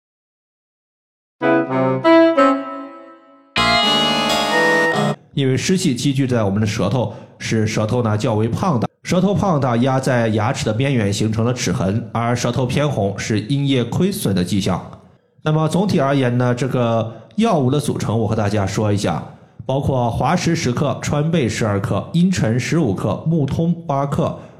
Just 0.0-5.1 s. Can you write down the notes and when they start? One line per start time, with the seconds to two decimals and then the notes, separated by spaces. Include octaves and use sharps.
1.42 C#3 B3 E4
1.69 C3 F#3
2.05 E4
2.37 C4 C#4
3.58 A#1 A#3 G#4 E5 F5 C6
3.83 D#2 G#3 A3 D4
4.30 D#4 C#5 F5
4.51 E3 A#5
4.92 A#1 D3 G#3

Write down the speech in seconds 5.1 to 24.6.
因为湿气积聚在我们的舌头，使舌头呢较为胖大。舌头胖大压在牙齿的边缘，形成了齿痕，而舌头偏红是阴液亏损的迹象。那么总体而言呢，这个药物的组成我和大家说一下，包括华石十克、川贝十二克、茵陈十五克、木通八克、